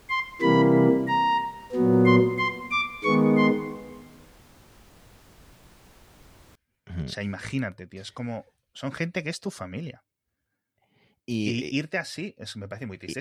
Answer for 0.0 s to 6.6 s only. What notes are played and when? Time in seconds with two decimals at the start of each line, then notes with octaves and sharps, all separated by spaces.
0.09 C6
0.41 C3 E3 G3 A#3 B5
1.08 A#5
1.73 A#2 F#3 B3
2.05 C6
2.38 C6
2.71 D6
3.04 D#3 G#3 B3 C#6
3.37 C6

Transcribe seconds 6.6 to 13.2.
O sea, imagínate, tío, es como... Son gente que es tu familia. Y, irte así, eso me parece muy triste.